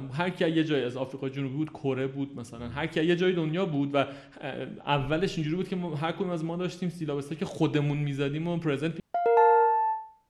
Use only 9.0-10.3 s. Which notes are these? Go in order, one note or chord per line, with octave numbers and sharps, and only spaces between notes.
F5
A#4
A5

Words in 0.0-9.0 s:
بود. هر کی یه جای از آفریقا جنوبی بود کره بود مثلا هر کی یه جای دنیا بود و اولش اینجوری بود که ما هر کدوم از ما داشتیم syllabus ایی که خودمون می‌زدیم و present